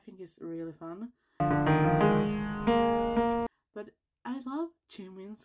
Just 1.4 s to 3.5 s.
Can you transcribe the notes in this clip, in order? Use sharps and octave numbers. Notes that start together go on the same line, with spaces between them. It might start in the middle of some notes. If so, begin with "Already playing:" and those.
Already playing: D3 F3
D3
D#3
F3
G#3
A#3
A#3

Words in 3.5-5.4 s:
but I love Jimin's